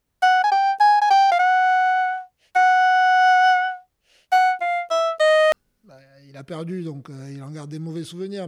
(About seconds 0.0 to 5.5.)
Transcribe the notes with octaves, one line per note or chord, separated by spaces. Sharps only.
F#5
G#5
G5
G#5
G#5
G5
F5
F#5
F#5
F#5
F5
E5
D#5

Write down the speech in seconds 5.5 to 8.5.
bah, il a perdu, donc euh, il en garde des mauvais souvenirs.